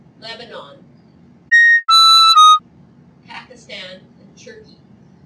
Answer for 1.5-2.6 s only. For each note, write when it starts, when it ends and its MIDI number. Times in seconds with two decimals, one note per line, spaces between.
1.52 1.76 94
1.89 2.32 88
2.35 2.53 87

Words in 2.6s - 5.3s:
Pakistan, and Turkey.